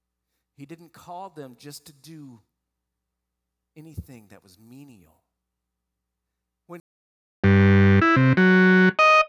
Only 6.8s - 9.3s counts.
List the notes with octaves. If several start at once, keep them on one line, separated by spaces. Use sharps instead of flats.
G2
E4
C3
F#3
D#5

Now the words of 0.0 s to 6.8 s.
he didn't call them just to do anything that was menial when